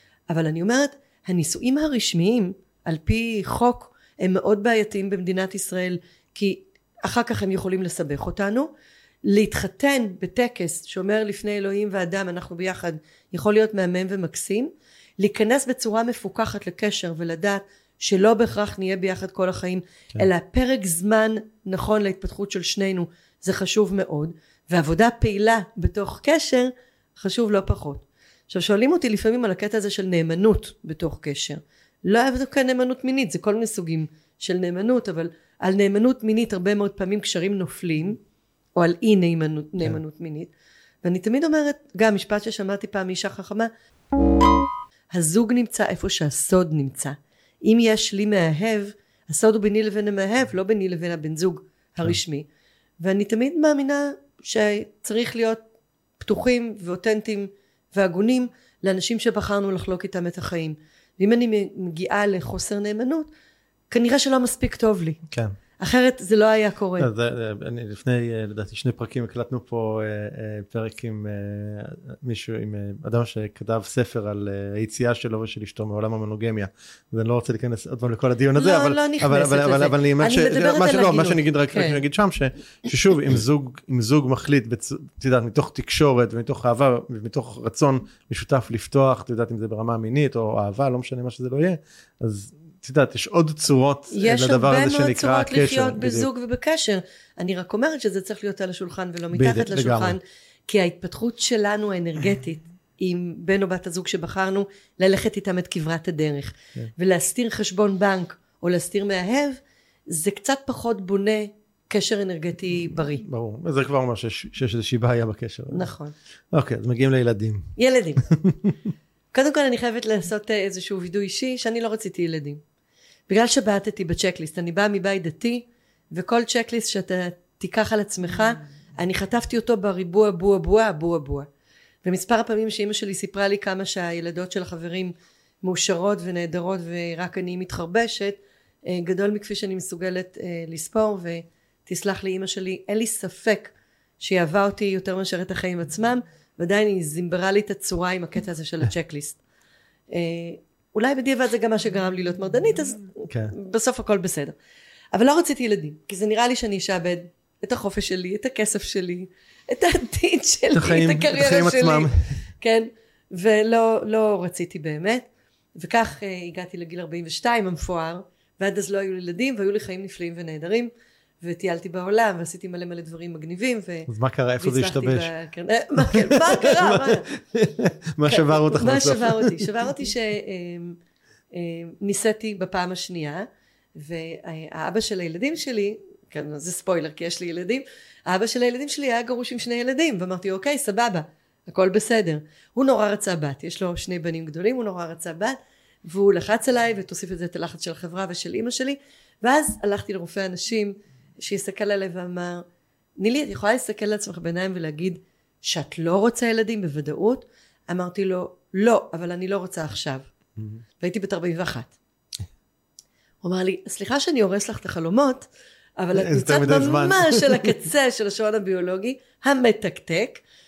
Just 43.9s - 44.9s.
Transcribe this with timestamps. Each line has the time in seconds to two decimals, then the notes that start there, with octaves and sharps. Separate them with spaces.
44.12 C2 C#4
44.41 B5 C6 D#6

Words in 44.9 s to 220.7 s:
הזוג נמצא איפה שהסוד נמצא. אם יש לי מאהב, הסוד הוא ביני לבין המאהב, לא ביני לבין הבן זוג הרשמי. ואני תמיד מאמינה שצריך להיות פתוחים ואותנטיים והגונים לאנשים שבחרנו לחלוק איתם את החיים. ואם אני מגיעה לחוסר נאמנות, כנראה שלא מספיק טוב לי. כן. אחרת זה לא היה קורה. לא, זה, אני לפני אה, לדעתי שני פרקים הקלטנו פה אה, אה, פרק עם מישהו עם אדם שכתב ספר על היציאה שלו ושל אשתו מעולם המונוגמיה. ואני לא רוצה להיכנס עוד פעם לכל הדיון הזה לא, אבל לא נכנסת אבל, אבל, לזה. אבל אני אומר ש... מה שלא מה שאני אגיד רק, כן. רק נגיד שם ש, ששוב אם זוג אם זוג מחליט את יודעת מתוך תקשורת ומתוך אהבה ומתוך רצון משותף לפתוח את יודעת אם זה ברמה מינית או אהבה לא משנה מה שזה לא יהיה אז את יודעת, יש עוד צורות לדבר הזה שנקרא קשר. יש הרבה מאוד צורות לחיות בזוג ובקשר. אני רק אומרת שזה צריך להיות על השולחן ולא מתחת בדיוק, לשולחן, לגמרי. כי ההתפתחות שלנו האנרגטית עם בן או בת הזוג שבחרנו, ללכת איתם את כברת הדרך. כן. ולהסתיר חשבון בנק או להסתיר מאהב, זה קצת פחות בונה קשר אנרגטי בריא. ברור, וזה כבר אומר שיש, שיש איזושהי בעיה בקשר. נכון. אוקיי, אז מגיעים לילדים. ילדים. קודם כל אני חייבת לעשות אה, איזשהו וידוי אישי שאני לא רציתי ילדים. בגלל שבעטתי בצ'קליסט, אני באה מבית דתי, וכל צ'קליסט שאתה תיקח על עצמך, אני חטפתי אותו בריבוע בוע בוע בוע בוע. ומספר הפעמים שאימא שלי סיפרה לי כמה שהילדות של החברים מאושרות ונהדרות ורק אני מתחרבשת, אה, גדול מכפי שאני מסוגלת אה, לספור, ותסלח לי אימא שלי, אין לי ספק שהיא אהבה אותי יותר מאשר את החיים עצמם, ועדיין היא זימברה לי את הצורה עם הקטע הזה של הצ'קליסט. אה, אולי בדיעבד זה גם מה שגרם לי להיות מרדנית, אז כן. בסוף הכל בסדר. אבל לא רציתי ילדים, כי זה נראה לי שאני אשאבד את החופש שלי, את הכסף שלי, את העתיד שלי, את, החיים, את הקריירה את שלי. עצמם. כן, ולא לא רציתי באמת. וכך uh, הגעתי לגיל 42 המפואר, ועד אז לא היו לי ילדים, והיו לי חיים נפלאים ונהדרים. וטיילתי בעולם, ועשיתי מלא מלא דברים מגניבים. ו... אז מה קרה? איפה זה השתבש? כן, אה, מה קרה? מה שבר אותך בסוף? מה שבר אותי? שבר אותי שניסיתי אה, אה, בפעם השנייה, והאבא של הילדים שלי, כן, זה ספוילר כי יש לי ילדים, האבא של הילדים שלי היה גרוש עם שני ילדים, ואמרתי, אוקיי, סבבה, הכל בסדר. הוא נורא רצה בת, יש לו שני בנים גדולים, הוא נורא רצה בת, והוא לחץ עליי, ותוסיף את זה את הלחץ של החברה ושל אימא שלי, ואז הלכתי לרופא הנשים, שיסתכל עליי ואמר, נילי, את יכולה להסתכל לעצמך בעיניים ולהגיד שאת לא רוצה ילדים בוודאות? אמרתי לו, לא, אבל אני לא רוצה עכשיו. Mm-hmm. והייתי בת 41. הוא אמר לי, סליחה שאני הורס לך את החלומות, אבל את נמצאת ממש על הקצה של השעון הביולוגי, המתקתק,